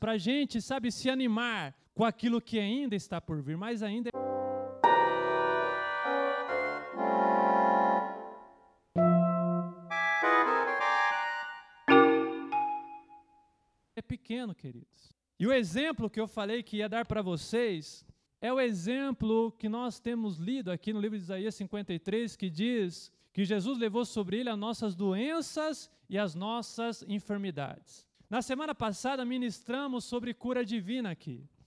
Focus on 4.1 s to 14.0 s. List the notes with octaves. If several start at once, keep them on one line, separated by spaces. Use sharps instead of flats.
G2 C4
F#2 C3 E3 B4 D5 G5 A#5
B3 C#4
D2 F#4 F5 C6
G3 A3 C4 C#4 F4
F3 F4 E5
E5 G#5 D6
E4 F4 G#4 B4 D#5 F#5
C4 A4 A#4 G#5
C#5 G5 C6
D5 G5 G#5 A#5 C6 D6
A#5 F#6
C#4 E4 F#4 A#4 G5 D6
G#5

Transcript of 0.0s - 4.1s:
para a gente, sabe, se animar com aquilo que ainda está por vir, mas ainda